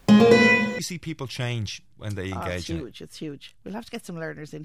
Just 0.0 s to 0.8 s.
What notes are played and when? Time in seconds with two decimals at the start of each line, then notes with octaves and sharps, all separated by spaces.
0.08 G#3
0.20 A#3
0.31 B4